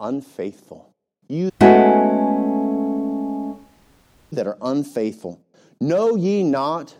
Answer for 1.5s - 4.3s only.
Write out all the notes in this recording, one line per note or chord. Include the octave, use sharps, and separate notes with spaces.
G#3 A3 B3 C#4 E4 F#4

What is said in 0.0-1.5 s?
unfaithful. You